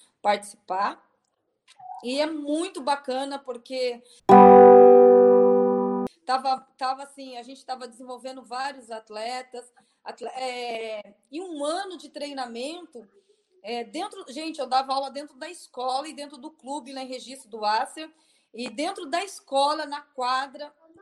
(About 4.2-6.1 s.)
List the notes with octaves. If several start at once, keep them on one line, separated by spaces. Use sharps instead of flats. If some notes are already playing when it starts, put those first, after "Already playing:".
G3 B3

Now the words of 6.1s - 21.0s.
tava, tava assim, a gente estava desenvolvendo vários atletas, atleta, é, e um ano de treinamento é, dentro, gente, eu dava aula dentro da escola e dentro do clube, lá em registro do Acer, e dentro da escola, na quadra,